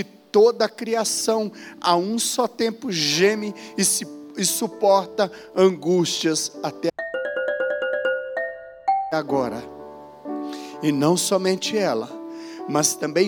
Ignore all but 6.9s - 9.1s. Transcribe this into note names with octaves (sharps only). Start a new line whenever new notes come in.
E5
C5
D5
C5
D5
C5
D5
C5
D5
C5
E5
G5